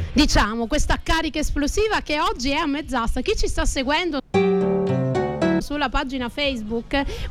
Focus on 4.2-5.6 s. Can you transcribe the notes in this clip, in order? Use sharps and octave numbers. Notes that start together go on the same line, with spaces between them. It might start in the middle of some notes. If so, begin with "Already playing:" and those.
F#3 G4 G5
D2
C3
D2 F#4 F#5
F#3 E4 E5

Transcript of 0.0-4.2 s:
Diciamo, questa carica esplosiva che oggi è a mezz'asta. Chi ci sta seguendo